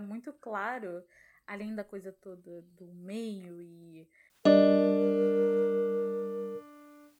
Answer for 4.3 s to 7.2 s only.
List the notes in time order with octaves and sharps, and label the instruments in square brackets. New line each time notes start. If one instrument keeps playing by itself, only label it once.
[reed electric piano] G3 [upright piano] D4 [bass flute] A#4 [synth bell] D#5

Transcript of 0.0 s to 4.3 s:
muito claro, além da coisa toda do meio e